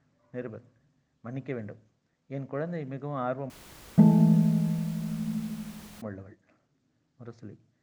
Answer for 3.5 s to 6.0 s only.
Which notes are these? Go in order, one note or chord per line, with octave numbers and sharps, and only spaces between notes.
E3 G#3 A3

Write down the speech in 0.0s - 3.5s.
நிருபர் மன்னிக்க வேண்டும். என் குழந்தை மிகவும் ஆர்வம்